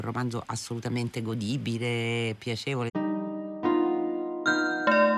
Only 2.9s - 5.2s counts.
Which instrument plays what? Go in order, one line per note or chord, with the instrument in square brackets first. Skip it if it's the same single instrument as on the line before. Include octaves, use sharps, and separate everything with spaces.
[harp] G3 D#4
B3 D#4 F4
[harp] B3 D#4 F4 [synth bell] F6 G6
[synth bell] A3 D5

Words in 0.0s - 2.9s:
romanzo assolutamente godibile, piacevole,